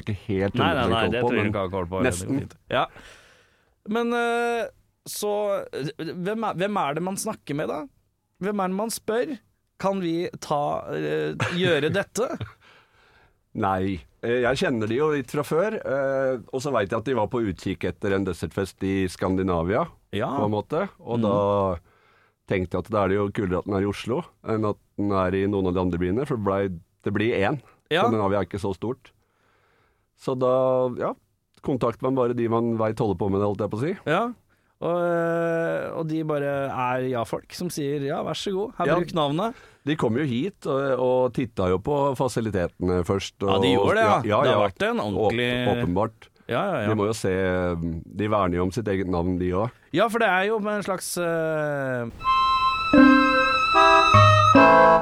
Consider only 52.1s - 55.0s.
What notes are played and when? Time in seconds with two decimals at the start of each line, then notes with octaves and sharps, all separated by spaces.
52.25 C6 E6
52.94 C4 D4 C5
53.75 E4 G4 D#6
54.14 G#2 D#5 C#6
54.55 E3 A3 C#4 E4 C5 E7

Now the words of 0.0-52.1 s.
jeg ikke helt Nei, nei, nei, det på, trenger du ikke har koll på. nesten. Ja. Men eh, så hvem er, hvem er det man snakker med, da? Hvem er det man spør? Kan vi ta eh, gjøre dette? Nei. Eh, Jeg kjenner de jo litt fra før. eh, Og så veit jeg at de var på utkikk etter en desertfest i Skandinavia, Ja. på en måte. Og da tenkte jeg at da er det jo kulere at den er i Oslo enn at den er i noen av de andre byene, for det, ble, det blir én. Ja. Skandinavia er ikke så stort. Så da, ja, kontakter man bare de man veit holder på med det, holdt jeg på å si. Ja. Og, eh, og de bare er ja-folk som sier ja, vær så god, her Ja. bruk navnet. De kom jo hit og, og titta jo på fasilitetene først. Ja, de gjorde det, ja. ja, Det har ja. vært en ordentlig- Åpenbart. Ja, ja, De må jo se De verner jo om sitt eget navn, de òg. ja, for det er jo med en slags eh,